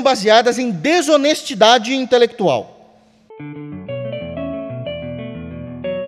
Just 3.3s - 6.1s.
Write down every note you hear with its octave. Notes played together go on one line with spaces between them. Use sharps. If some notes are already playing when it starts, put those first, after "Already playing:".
Already playing: A4
D3
D3
F#2
B2 C#5
A3
D5
E2
C#4 E5
A3
B2
E2 D5
B2
A3
E2
B2
E2
F#3 C#5